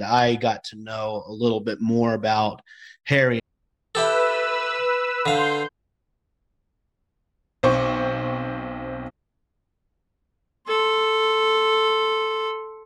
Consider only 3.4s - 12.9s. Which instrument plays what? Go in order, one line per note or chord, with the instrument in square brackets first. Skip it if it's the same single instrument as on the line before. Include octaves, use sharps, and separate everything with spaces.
[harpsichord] E4 G4 A4 [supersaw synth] B4 E6
[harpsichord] D3 F5 [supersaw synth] C6 G6
[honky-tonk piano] B1 C4 C5 C#6 D6
[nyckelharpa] A4 C6